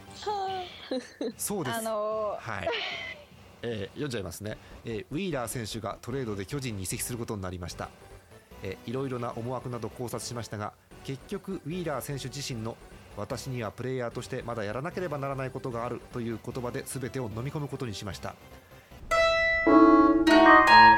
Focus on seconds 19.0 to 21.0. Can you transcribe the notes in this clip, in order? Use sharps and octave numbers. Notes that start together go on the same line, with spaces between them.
E5
C#4 D#4 E4 A4
A3 D#4 E4 F#4 E5
D#5 C6 D6 G6 A#6
A2 G#5 A#5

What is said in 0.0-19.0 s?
はそうです。あのはい。えー読んじゃいますね、えーウィーラー選手がトレードで巨人に移籍することになりました、えーいろいろな思惑など考察しましたが結局ウィーラー選手自身の私にはプレイヤーとしてまだやらなければならないことがあるという言葉で全てを飲み込むことにしました。